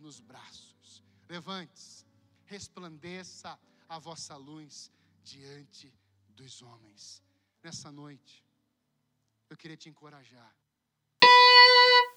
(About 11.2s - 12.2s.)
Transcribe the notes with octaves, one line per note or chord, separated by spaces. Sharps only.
B4